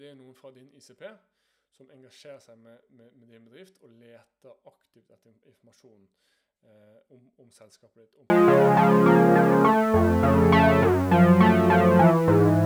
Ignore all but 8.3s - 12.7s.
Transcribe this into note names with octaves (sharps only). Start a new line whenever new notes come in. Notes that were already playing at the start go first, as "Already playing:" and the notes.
Already playing: F3 G#3
C#3
F3
A#3
F3
A3
F2
C#3
A3
F#2
F3
A3
F3
E3
G#2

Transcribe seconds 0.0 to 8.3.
er noen fra din ICP som engasjerer seg med, med, med din bedrift og leter aktivt etter informasjon eh, om, om, selskapet ditt, om